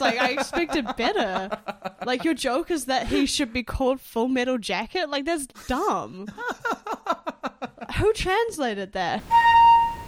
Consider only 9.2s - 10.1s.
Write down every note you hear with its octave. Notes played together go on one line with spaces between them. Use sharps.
A#5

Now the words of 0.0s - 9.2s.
Like, I expected better. Like, your joke is that he should be called Full Metal Jacket. Like, that's dumb. Who translated that?